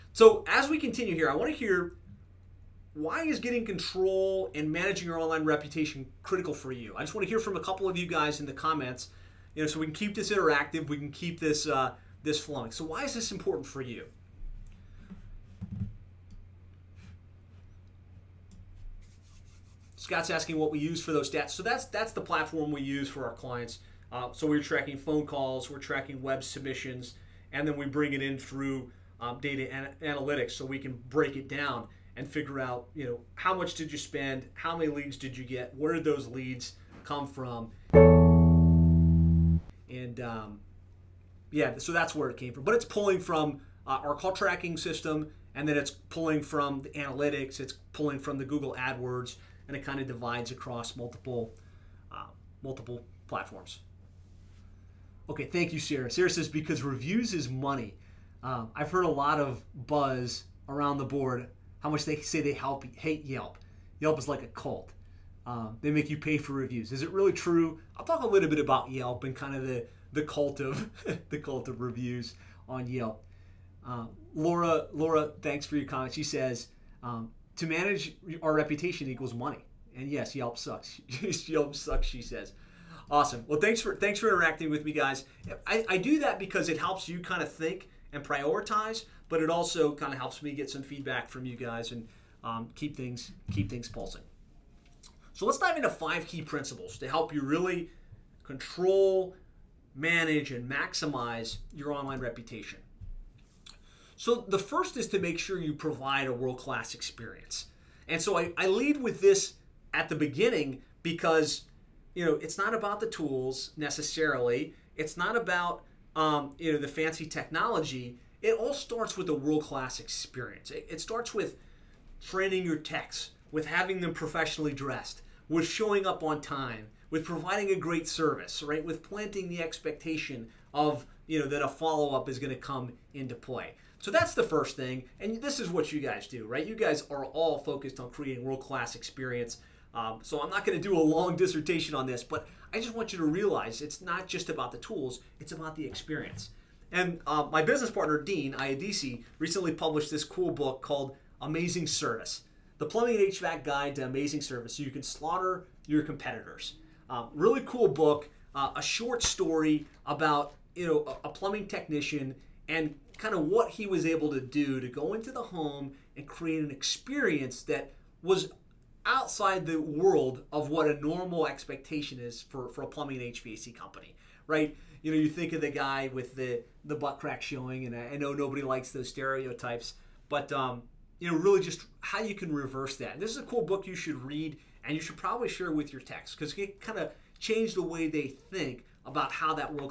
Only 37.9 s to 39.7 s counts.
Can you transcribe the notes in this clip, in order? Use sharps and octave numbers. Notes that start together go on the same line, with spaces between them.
E2 A4 C#5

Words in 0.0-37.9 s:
So as we continue here, I want to hear why is getting control and managing your online reputation critical for you? I just want to hear from a couple of you guys in the comments, you know, so we can keep this interactive, we can keep this uh, this flowing. So why is this important for you? Scott's asking what we use for those stats. So that's that's the platform we use for our clients. Uh, so we're tracking phone calls, we're tracking web submissions, and then we bring it in through um, data an- analytics, so we can break it down and figure out, you know, how much did you spend, how many leads did you get, where did those leads come from,